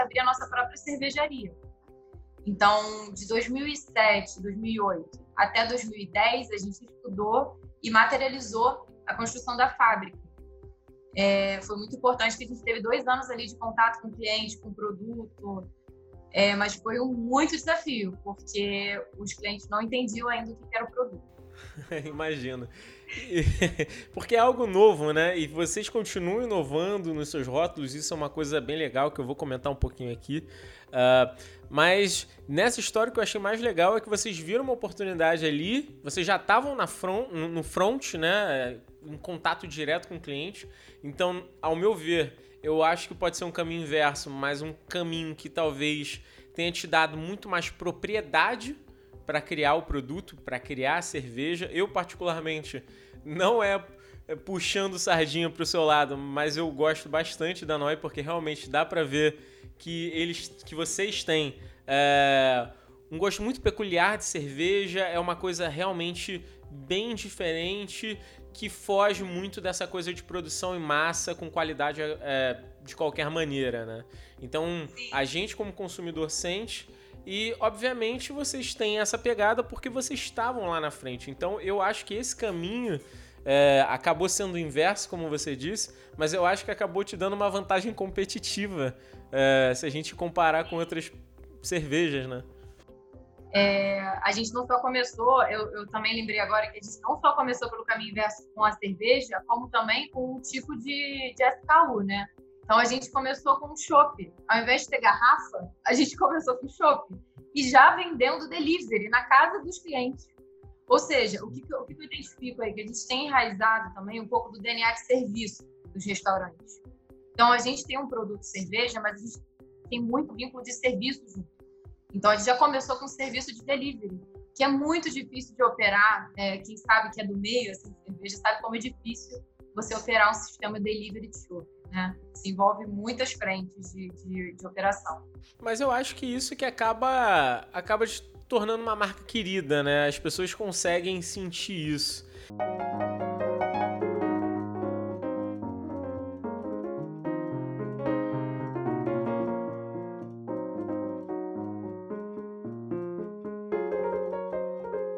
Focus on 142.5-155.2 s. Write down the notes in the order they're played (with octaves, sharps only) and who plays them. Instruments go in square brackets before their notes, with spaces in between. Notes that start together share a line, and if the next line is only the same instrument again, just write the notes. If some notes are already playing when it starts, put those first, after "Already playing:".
Already playing: [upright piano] G#2
D#5 F#5
F#3
F5 G#5
G#2
D#5 F#5
F#3 C#5 F5
C5 D#5
F#3
D#5 F#5
G#2 G#5
D#5 F#5
F#3 F4 G#4
G#4
D#4 F#4
G#2
D#4 F#4
G#2
F#4
G#2 C#4 F4
F#3
C4 D#4
G#2
F#2 A#3
D#4
F#2 C#4
C4
F#2
G#3 A#3 C#4
C4 D#4
G#3
C#4 F4
D#3
F3 C4 D#4
C3
G#3
C#4
G#3 C4 D#4
C3
C3
F4
A#2 D#4 F#4
C#4 F4
A#2
A#3 C#4
F3
A#3 C#4
A#2
F3
A#2
F#3 C4 D#4
G#2 F4
C4 D#4
F#3
F#3 D#4 F#4
G#2
F#3
G#3
G#3
A#2
F3
G#3
G#3
F#3 F4 G#4
G#4 C5
F#3 A#4
G#4 C5
F#3
A#4 C#5
F#3 C5 D#5
F#3 A#4
G#4 C5